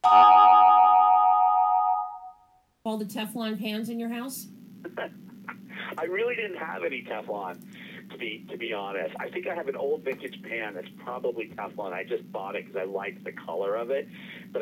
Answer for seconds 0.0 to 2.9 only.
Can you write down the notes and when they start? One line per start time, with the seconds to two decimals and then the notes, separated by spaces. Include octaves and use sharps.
0.04 F#5 G#5 A#5 D#6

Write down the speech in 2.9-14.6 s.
all the Teflon pans in your house? I really didn't have any Teflon to be to be honest. I think I have an old vintage pan that's probably Teflon. I just bought it because I like the color of it, but